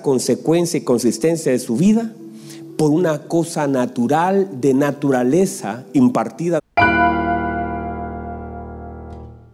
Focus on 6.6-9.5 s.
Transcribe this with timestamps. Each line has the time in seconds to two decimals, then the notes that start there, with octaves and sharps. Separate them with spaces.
6.77 D#1 E4 F5 B5 F#6 D7